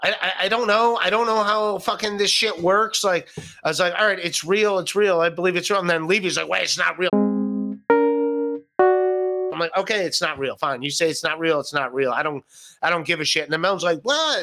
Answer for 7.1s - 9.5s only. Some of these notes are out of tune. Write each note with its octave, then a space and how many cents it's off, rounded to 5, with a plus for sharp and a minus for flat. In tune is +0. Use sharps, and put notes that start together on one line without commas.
G#3 -15 C4 +0
D4 -45 A#4 +0
F#4 +0 D5 +0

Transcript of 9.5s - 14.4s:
I'm like, okay, it's not real. Fine. You say it's not real. It's not real. I don't, I don't give a shit. And then Mel's like, what?